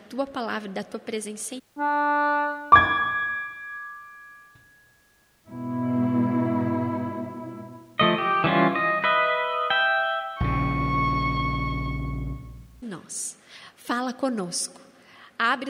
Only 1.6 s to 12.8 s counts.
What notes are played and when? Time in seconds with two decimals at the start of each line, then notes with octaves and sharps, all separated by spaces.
1.79 D4
2.72 D6 G#6
5.49 G#2 B2 E4
7.99 F3 A3 D#5
8.18 G4
8.44 E3 G3 C#4 F4
8.75 D#5
9.04 B4 D#5 E5
9.70 E5 G5
10.40 A#1 C#3 C#6